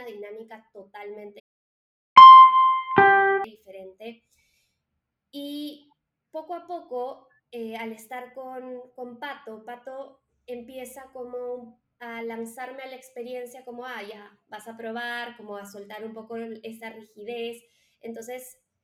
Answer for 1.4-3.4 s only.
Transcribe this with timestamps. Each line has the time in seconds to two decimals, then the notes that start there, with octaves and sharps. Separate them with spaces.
2.17 C6
2.98 G4